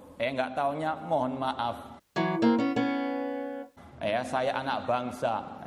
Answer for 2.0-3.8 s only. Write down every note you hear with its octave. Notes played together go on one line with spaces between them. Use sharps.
E3 F#3
A#3 C4
B3 C#4
B3 C#4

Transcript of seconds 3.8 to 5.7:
Ya saya anak bangsa.